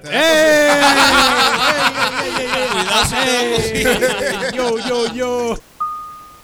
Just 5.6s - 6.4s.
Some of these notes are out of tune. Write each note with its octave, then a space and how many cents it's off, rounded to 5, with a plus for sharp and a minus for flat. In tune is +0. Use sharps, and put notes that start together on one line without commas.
D#6 -20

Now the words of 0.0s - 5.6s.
¡Eh! Cuidado si te da cosita. Yo, yo, yo.